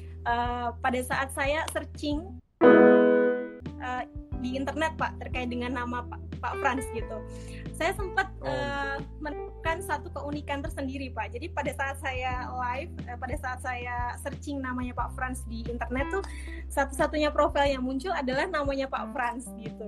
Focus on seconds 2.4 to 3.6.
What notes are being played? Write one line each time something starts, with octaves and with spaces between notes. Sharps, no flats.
G#3 B3 E4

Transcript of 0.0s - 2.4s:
Uh, pada saat saya searching